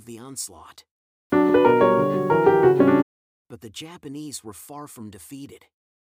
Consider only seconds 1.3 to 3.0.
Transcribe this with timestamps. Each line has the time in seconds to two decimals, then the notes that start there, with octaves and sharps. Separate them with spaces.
1.32 F#3 D4
1.49 F#3
1.54 B4
1.65 B2 A#4
1.81 G3 C#5
1.97 D3
2.14 F#3
2.30 E3 A#4
2.46 E3 G4
2.63 C#3 F#4
2.79 G3 C#4
2.87 D4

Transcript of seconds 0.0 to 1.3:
of the onslaught